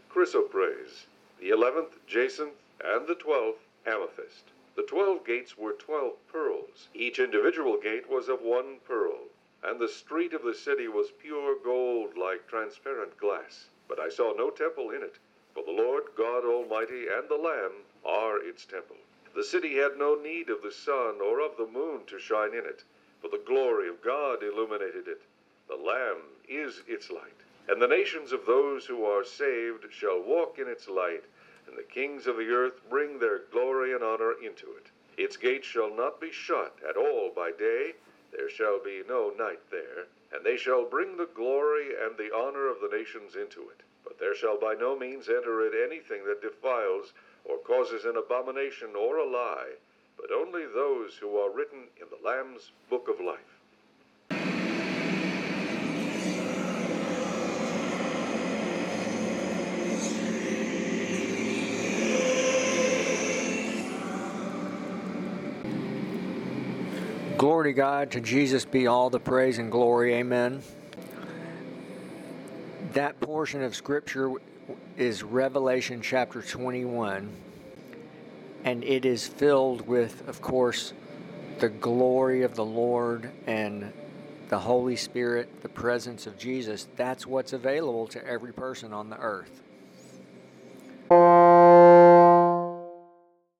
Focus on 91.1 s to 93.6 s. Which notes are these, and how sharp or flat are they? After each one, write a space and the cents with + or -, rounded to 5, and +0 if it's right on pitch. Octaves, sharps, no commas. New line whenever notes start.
F3 -10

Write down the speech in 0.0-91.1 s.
chrysoprase, the eleventh jacinth, and the twelfth amethyst. The twelve gates were twelve pearls. Each individual gate was of one pearl, and the street of the city was pure gold like transparent glass. But I saw no temple in it, for the Lord God Almighty and the Lamb are its temple. The city had no need of the sun or of the moon to shine in it, for the glory of God illuminated it. The Lamb is its light. And the nations of those who are saved shall walk in its light and the kings of the earth bring their glory and honor into it. Its gates shall not be shut at all by day, there shall be no night there, and they shall bring the glory and the honor of the nations into it. But there shall by no means enter it anything that defiles, or causes an abomination or a lie, but only those who are written in the Lamb's book of life. Glory to God, to Jesus be all the praise and glory. Amen. That portion of Scripture is Revelation chapter 21, and it is filled with, of course, the glory of the Lord and the Holy Spirit, the presence of Jesus. That's what's available to every person on the earth.